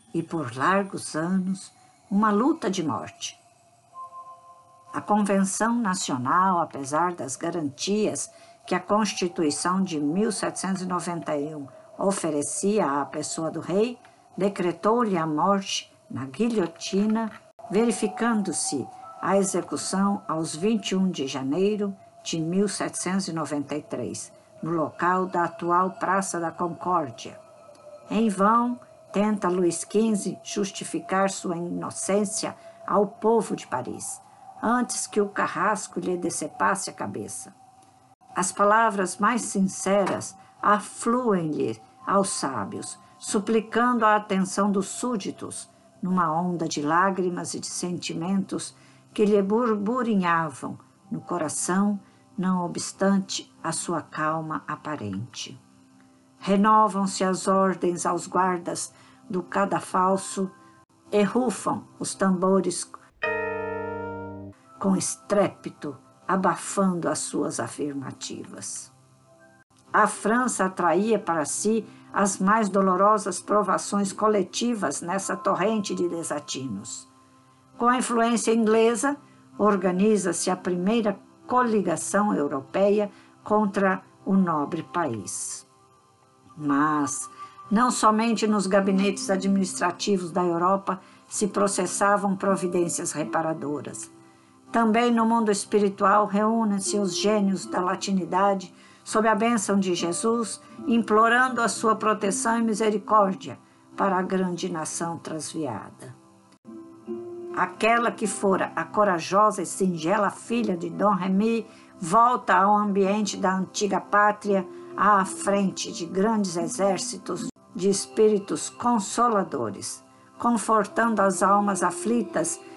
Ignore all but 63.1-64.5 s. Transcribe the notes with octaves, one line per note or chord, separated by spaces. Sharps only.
G2 A4 A#4 D#5